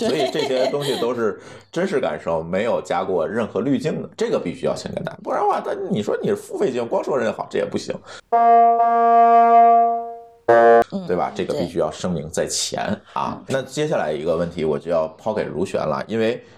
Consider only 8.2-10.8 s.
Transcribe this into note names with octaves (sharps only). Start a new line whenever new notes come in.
A#3
A#3
A#2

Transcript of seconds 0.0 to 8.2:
所以这些东西都是真实感受，没有加过任何滤镜的，这个必须要先跟大家，不然的话，但你说你是付费节目，光说人家好，这也不行，